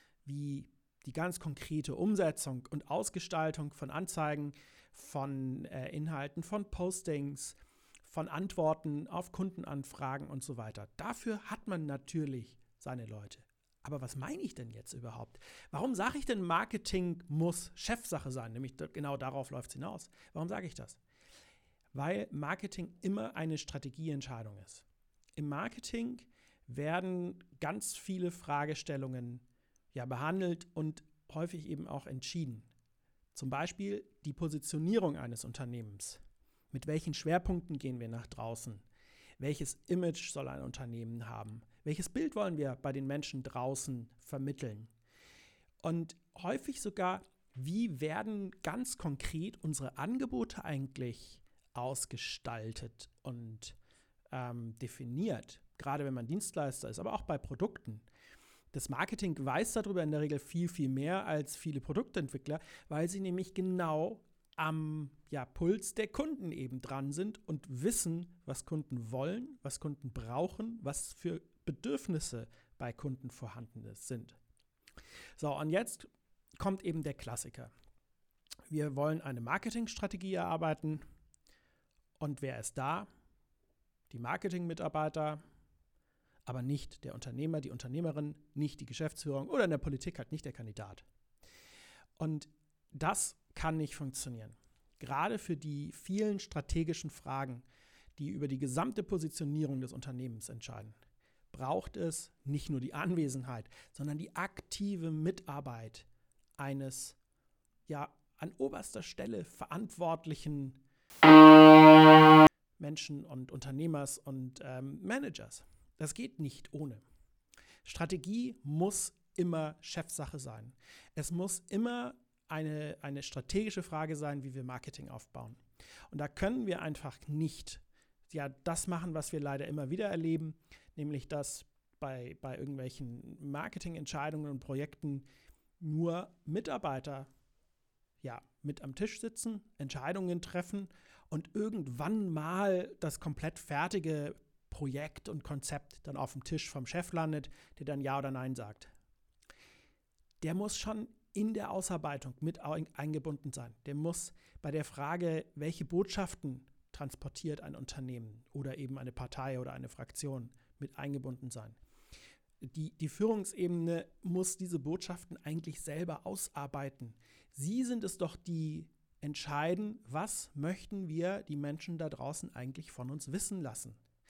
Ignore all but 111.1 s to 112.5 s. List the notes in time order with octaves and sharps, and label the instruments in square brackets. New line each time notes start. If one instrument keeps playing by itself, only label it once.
[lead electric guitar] D#3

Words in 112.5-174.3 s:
Menschen und Unternehmers und ähm, Managers. Das geht nicht ohne. Strategie muss immer Chefsache sein. Es muss immer eine, eine strategische Frage sein, wie wir Marketing aufbauen. Und da können wir einfach nicht ja, das machen, was wir leider immer wieder erleben, nämlich dass bei, bei irgendwelchen Marketingentscheidungen und Projekten nur Mitarbeiter ja, mit am Tisch sitzen, Entscheidungen treffen und irgendwann mal das komplett fertige Projekt und Konzept dann auf dem Tisch vom Chef landet, der dann Ja oder Nein sagt. Der muss schon in der Ausarbeitung mit eingebunden sein. Der muss bei der Frage, welche Botschaften transportiert ein Unternehmen oder eben eine Partei oder eine Fraktion mit eingebunden sein. Die, die Führungsebene muss diese Botschaften eigentlich selber ausarbeiten. Sie sind es doch, die entscheiden, was möchten wir die Menschen da draußen eigentlich von uns wissen lassen.